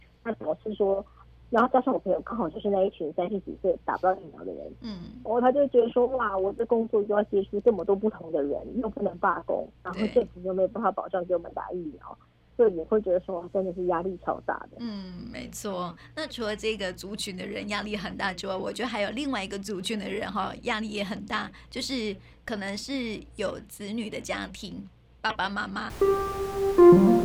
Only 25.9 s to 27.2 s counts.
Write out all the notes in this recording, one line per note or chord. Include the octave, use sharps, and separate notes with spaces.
G4
F4
F3
G3
A#3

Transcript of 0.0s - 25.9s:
那导致说。然后加上我朋友刚好就是那一群三十几岁打不到疫苗的人，嗯，然后他就觉得说哇，我这工作就要接触这么多不同的人，又不能罢工，然后政府又没有办法保障给我们打疫苗，所以你会觉得说真的是压力超大的。嗯，没错。那除了这个族群的人压力很大之外，我觉得还有另外一个族群的人哈，压力也很大，就是可能是有子女的家庭，爸爸妈妈。